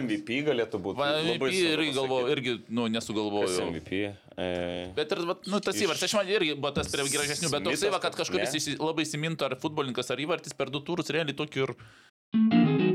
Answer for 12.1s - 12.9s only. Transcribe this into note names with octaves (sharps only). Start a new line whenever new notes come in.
A3
F3 A#3 D4 E4 A4 F5
D#3 C4 F4 G#4 A4
E3 G3 B3 D#4 F#4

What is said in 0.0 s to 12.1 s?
MVP galėtų būti? Va, Labai MVP irgi pasakyti. irgi, nu, Kas nesugalvojau. MVP? E... Bet ir, vat, nu, tas Iš- įvartis, aš man irgi buvo tas prie gražesnių, bet toksai, va, kad kažkuris ne? labai įsimintų, ar futbolininkas, ar įvartis per du turus, realiai tokių ir